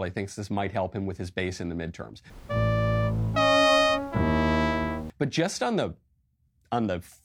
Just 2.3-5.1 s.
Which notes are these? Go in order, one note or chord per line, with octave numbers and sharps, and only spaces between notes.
A1 D5
C#4 D#5
D#2 E4